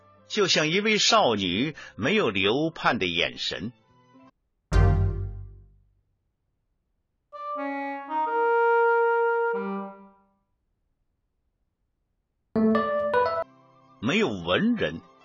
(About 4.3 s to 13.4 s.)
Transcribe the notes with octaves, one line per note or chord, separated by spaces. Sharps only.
G1 F#2 D#3 F4 G4
D5
C#4
D#4
A#4
G3
A3
D5
B4
E5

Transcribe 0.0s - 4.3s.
就像一位少女没有流盼的眼神，